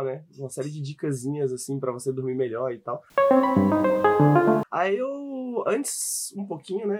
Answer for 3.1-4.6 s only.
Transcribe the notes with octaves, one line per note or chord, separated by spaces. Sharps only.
C#5
C4
B5
G2
D#4
C5
G#4
D3
F4
A3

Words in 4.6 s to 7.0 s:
Aí eu, antes, um pouquinho, né?